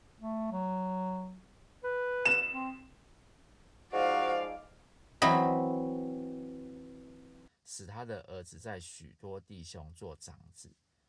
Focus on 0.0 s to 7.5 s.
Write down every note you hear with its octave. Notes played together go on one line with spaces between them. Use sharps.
A3
F#3
B4
E7
C4
G#2 F3 F#4 D5 F5
E3 F#3 C4 D#5 B5